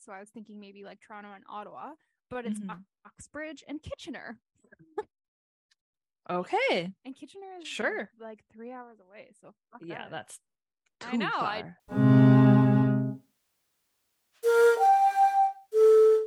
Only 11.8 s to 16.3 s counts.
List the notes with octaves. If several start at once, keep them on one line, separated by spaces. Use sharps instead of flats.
C3 G#3
A#4
G5
A4